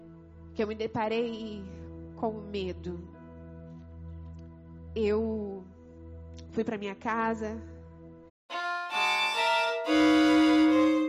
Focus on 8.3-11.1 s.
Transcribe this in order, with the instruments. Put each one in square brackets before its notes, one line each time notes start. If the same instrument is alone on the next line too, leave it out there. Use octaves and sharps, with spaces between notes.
[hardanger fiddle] F4
[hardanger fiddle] G#3 F#4 [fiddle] A5 D6
[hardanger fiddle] A#4 E5
[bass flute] D#4 [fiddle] B4 F5 [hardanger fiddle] C#5 D#6
[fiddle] C5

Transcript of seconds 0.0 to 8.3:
que eu me deparei com o medo. Eu fui para minha casa